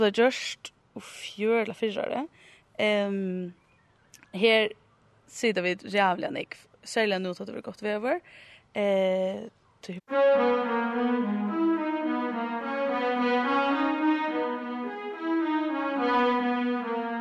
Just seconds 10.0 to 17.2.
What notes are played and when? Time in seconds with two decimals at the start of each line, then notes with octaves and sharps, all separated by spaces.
10.11 C#4
10.39 B3
10.67 A#3
10.95 B3
11.23 G#3
11.51 E4
11.79 D#4
12.06 B3
12.34 A#3
12.63 C#4
12.91 B3
13.20 B3
13.48 C#4
13.76 D#4
14.03 D#4
14.32 B3
14.60 B3
14.88 G#4
15.16 E4
15.43 D#4
15.72 C#4
16.00 B3
16.42 B3
16.85 A#3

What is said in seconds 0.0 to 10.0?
ble gjørst, og fjør eller fyrre det. Um, her sitter vi jævlig nek, særlig nå at det var godt vever, eh, det